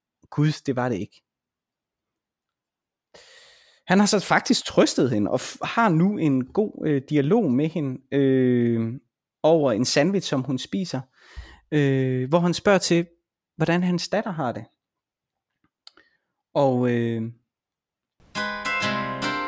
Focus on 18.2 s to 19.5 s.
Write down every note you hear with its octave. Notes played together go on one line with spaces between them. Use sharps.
G#3 G4 B4
B4 C5 E5 F5
C3 G3 G#3 E4 F4
D4 F4 G4 A4 A#4 C5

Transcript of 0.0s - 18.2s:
Gud, det var det ikke. Han har så faktisk trøstet hende, og har nu en god øh, dialog med hende, øh, over en sandwich, som hun spiser, øh, hvor han spørger til, hvordan hans datter har det. Og øh,